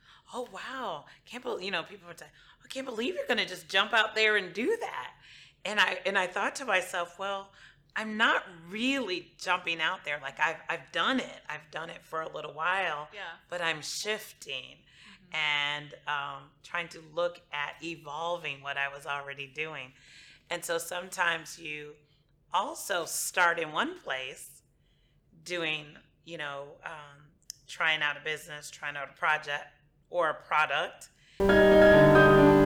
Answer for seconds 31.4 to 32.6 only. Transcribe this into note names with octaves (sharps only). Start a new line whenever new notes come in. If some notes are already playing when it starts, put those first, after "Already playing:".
Already playing: G3
D#4 F6 G#6
D#4
F6 G#6
D3
G3 D#6 G6
D4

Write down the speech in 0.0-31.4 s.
oh, wow, can't believe, you know, people would say, I can't believe you're going to just jump out there and do that. And I, and I thought to myself, well, I'm not really jumping out there. Like I've, I've done it. I've done it for a little while Yeah. but I'm shifting. and um, trying to look at evolving what I was already doing. And so sometimes you also start in one place doing, you know, um, trying out a business, trying out a project or a product,